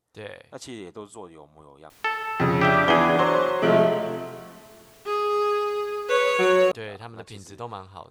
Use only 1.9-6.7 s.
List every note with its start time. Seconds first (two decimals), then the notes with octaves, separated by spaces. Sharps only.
2.04 A4
2.40 F2 C#3
2.61 D4 G4 E5 G5
2.88 E2 E3 G#4 G7
3.19 F#3 C5
3.62 C3 F3 G#3 A3
5.06 G#4
6.09 B4 C#5
6.38 F#3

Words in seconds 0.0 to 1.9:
对那其实也都做得有模有样。